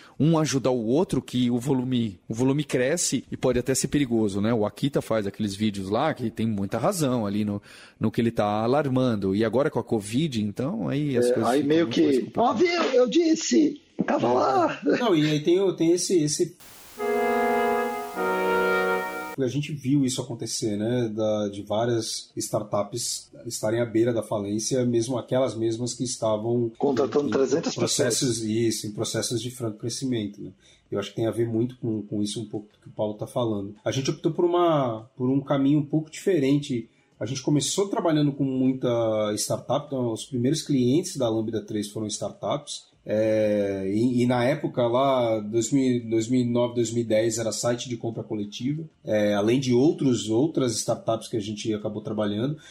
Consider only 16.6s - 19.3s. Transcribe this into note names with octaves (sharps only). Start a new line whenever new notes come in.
A#3 B3 G#4
F#3 B3 D#4 A#4